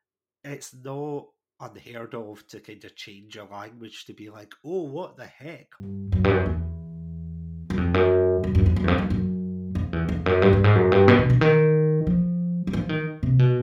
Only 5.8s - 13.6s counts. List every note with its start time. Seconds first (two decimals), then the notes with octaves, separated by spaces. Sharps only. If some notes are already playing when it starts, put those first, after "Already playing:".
Already playing: G2
6.12 F#2
6.24 G2
6.30 F#2
6.46 E2
7.70 F#2
7.77 F2
7.94 F#2
8.44 F#2
8.55 F#2
8.66 F2
8.76 F#2
8.84 E2
8.88 F2
8.98 F#2
9.10 F#2
9.75 F2
9.93 E2
10.09 F2
10.26 F#2
10.42 G2
10.53 G2
10.64 G#2
10.75 F#2
10.92 G2
11.08 B2
11.19 B2
11.30 D3
11.41 D#3
12.07 F3
12.67 F#3
12.73 F3
12.89 D#3
13.23 C3
13.39 B2